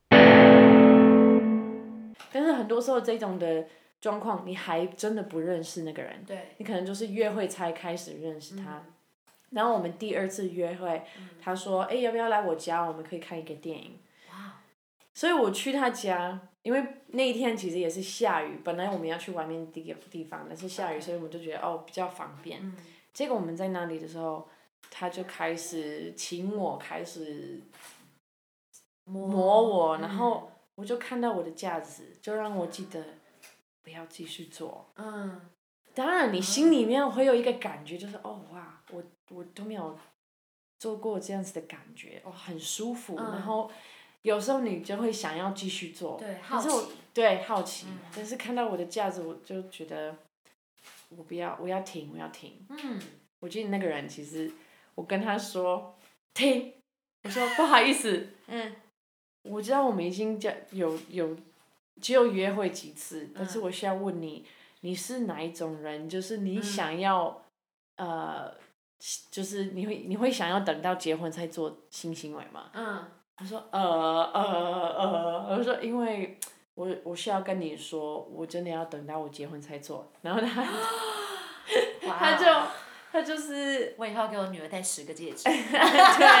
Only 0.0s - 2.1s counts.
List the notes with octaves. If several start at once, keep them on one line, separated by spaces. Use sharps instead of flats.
A3 C4 B4 D5